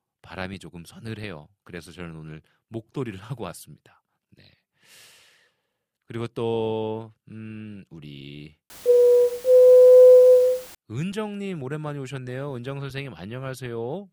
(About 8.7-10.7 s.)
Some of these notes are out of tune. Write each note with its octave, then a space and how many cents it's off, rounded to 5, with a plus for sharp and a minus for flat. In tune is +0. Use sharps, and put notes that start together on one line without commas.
B4 -20
B4 +35